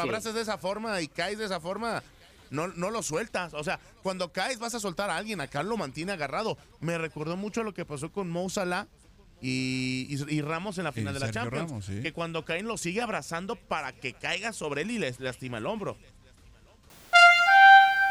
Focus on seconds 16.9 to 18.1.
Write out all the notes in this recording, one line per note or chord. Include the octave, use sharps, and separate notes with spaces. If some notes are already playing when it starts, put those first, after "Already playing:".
F5
G5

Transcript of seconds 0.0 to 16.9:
abraces de esa forma y caes de esa forma, no, no lo sueltas. O sea, cuando caes vas a soltar a alguien, acá lo mantiene agarrado. Me recordó mucho lo que pasó con Mo Salah y, y- y Ramos en la final de la Sergio Champions. Ramos, sí. Que cuando caen lo sigue abrazando para que caiga sobre él y les lastima el hombro.